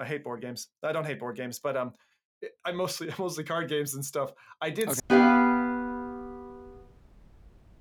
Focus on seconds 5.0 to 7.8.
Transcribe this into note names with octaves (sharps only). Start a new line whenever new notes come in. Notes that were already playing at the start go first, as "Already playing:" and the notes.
B3 G4 B4 F5